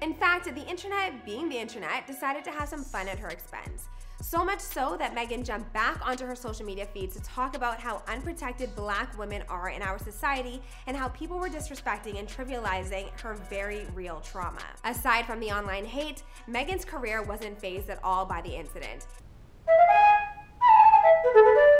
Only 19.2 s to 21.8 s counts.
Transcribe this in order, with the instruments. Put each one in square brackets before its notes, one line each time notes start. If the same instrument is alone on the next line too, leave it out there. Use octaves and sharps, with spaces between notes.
[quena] E5
F5
G#5
B5
A5
G#5
A5
G#5
E5
B4
A4
B4
D5